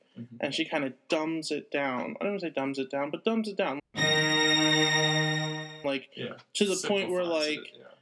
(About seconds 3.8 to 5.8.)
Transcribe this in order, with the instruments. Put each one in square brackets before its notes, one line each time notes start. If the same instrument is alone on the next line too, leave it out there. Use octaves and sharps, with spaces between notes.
[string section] D#3 A#6